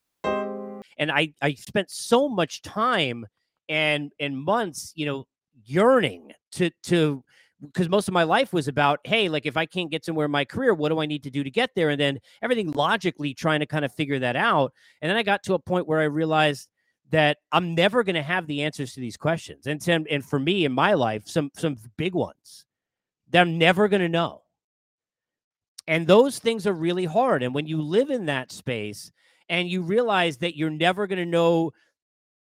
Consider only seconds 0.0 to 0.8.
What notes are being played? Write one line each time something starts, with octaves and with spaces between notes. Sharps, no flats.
G#3 C4 G4 C5 D#5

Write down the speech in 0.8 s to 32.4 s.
and I I spent so much time and and months, you know, yearning to to because most of my life was about, hey, like if I can't get somewhere in my career, what do I need to do to get there? And then everything logically trying to kind of figure that out. And then I got to a point where I realized that I'm never going to have the answers to these questions. And to, and for me in my life, some some big ones that I'm never going to know. And those things are really hard. And when you live in that space and you realize that you're never going to know